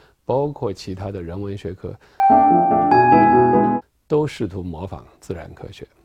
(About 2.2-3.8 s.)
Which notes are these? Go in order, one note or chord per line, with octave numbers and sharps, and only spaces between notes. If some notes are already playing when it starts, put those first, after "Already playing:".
Already playing: G5
A3 D4
F3
A3 D4
B2 G#5
G#3 B3 E4
B2
G#3 B3 E4